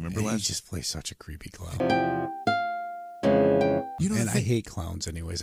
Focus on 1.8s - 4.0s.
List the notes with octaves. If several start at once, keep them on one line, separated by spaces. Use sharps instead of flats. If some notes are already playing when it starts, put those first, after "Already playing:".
Already playing: E2 C3 F3
G5
F5
F2 C#3 E3 G#3
G5